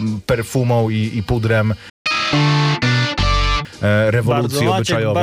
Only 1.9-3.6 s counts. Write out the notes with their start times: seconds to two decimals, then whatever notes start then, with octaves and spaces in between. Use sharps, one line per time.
2.07 E4 D#5
2.33 D3 F3 A3
2.83 B2 D4 A#4
3.19 F#1 D3 D5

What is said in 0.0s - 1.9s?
perfumą i, i pudrem